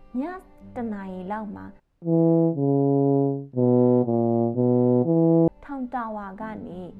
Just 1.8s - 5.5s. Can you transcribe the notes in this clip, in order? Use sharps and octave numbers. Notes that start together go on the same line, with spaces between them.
E3
C#3
B2
A#2
B2
E3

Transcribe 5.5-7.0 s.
ထောင်တာဝါကနေ